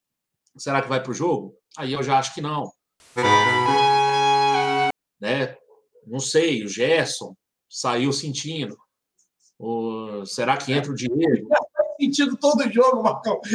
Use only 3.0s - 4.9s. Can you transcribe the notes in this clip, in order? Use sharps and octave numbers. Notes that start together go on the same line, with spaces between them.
B2
G#2 B5
B2
C#3 G#5
G#5
F#5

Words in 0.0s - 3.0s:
será que vai para o jogo? Aí eu já acho que não.